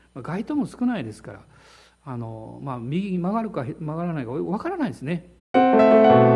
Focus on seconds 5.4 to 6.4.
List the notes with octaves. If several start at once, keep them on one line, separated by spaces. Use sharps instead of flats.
C4 F#5
A3
E5
A3
F#5
B2